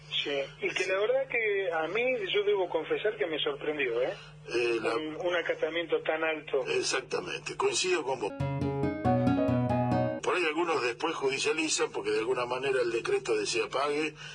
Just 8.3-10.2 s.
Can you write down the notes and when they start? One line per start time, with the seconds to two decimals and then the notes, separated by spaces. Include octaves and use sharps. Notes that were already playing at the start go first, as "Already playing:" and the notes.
Already playing: C#4
8.40 C#3
8.61 C#3
8.83 D#4
9.05 B2 C#5 F#5
9.27 C#4
9.37 B4 D#5
9.48 B2
9.69 B2 D#5 G#5
9.91 D#4 C#5 F#5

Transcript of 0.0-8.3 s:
Sí, y que la verdad que a mí yo debo confesar que me sorprendió, ¿eh? eh un, acatamiento tan alto. Exactamente, coincido con vos.